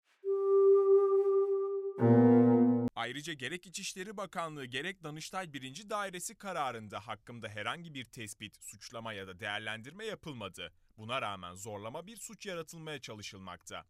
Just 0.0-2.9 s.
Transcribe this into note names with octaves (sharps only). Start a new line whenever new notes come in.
G4
A#2 B3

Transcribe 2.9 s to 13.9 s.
Ayrıca gerek İçişleri Bakanlığı gerek Danıştay 1. Dairesi kararında hakkımda herhangi bir tespit, suçlama ya da değerlendirme yapılmadı. Buna rağmen zorlama bir suç yaratılmaya çalışılmakta.